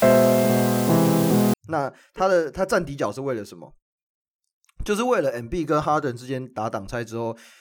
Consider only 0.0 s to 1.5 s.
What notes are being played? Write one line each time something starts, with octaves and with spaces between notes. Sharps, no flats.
B2 G#3 C5 E5
B2 G#3
C3 E3 G#3
B2 G#3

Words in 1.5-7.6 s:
那他的他站底角是为了什么？就是为了 MB 跟 Harden 之间打挡拆之后，